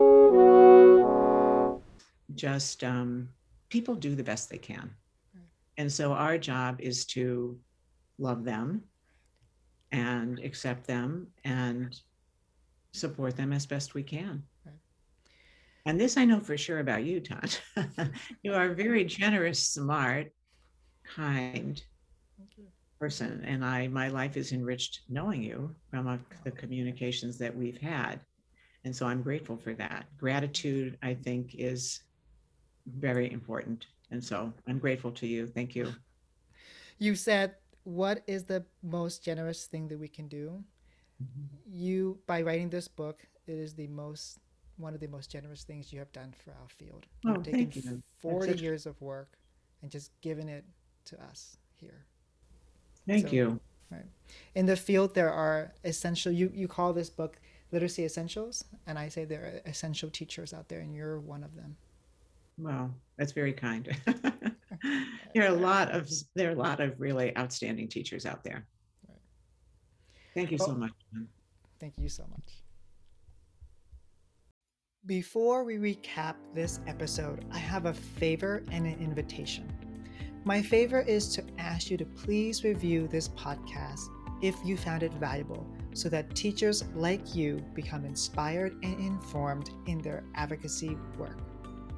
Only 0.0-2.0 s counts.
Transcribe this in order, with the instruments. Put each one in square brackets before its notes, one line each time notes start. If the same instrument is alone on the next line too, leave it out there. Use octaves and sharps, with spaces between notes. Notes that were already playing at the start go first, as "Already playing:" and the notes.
Already playing: [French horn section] C#4 G#4
F#3 B3 F#4
B2 G#3 C#4